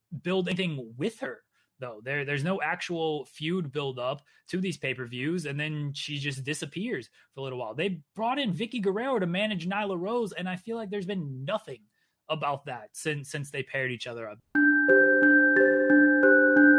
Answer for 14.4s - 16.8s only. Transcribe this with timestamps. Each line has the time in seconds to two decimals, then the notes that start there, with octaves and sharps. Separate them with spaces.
14.55 D4 G6
14.88 G4 C5 G6
15.22 D4 G6
15.56 G4 C5 A6
15.90 D4 G6
16.23 G4 C5 F#6
16.56 D4 G6